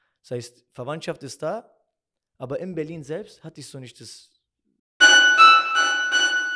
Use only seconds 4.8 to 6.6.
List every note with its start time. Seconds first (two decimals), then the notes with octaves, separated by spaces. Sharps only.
5.01 F#6
5.38 E6
5.76 F#6
6.12 F#6